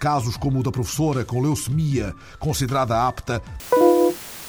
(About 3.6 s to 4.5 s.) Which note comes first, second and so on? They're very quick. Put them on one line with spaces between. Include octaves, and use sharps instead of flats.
B4 D#4 F4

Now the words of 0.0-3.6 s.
casos como o da professora com leucemia, considerada apta